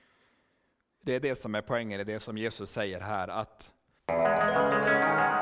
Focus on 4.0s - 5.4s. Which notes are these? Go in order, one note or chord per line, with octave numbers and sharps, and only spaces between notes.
E2
E5
G#3 F#5
G#3 D#5
B4
C#3 A4
G#3 C#5
C#4 D#5
F#5
D#3 G#5
G#3 F#5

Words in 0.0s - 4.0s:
Det är det som är poängen i det som Jesus säger här, att